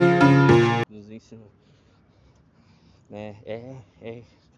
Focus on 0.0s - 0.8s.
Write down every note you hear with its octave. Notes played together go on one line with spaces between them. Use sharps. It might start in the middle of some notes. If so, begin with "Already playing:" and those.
Already playing: C#3 F3 F5
C#3
A#2